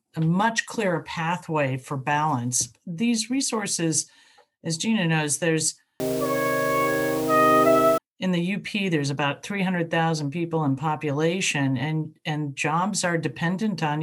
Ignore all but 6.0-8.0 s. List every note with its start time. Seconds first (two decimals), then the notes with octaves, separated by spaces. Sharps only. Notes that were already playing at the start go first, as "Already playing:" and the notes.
Already playing: C3 D#3
6.23 C#5
7.29 D#5
7.65 E5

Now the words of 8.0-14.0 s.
in the UP, there's about 300,000 people in population, and, and jobs are dependent on